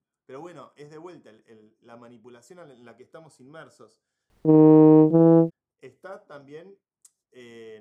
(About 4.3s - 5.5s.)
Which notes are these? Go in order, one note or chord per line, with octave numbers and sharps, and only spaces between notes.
D#3
E3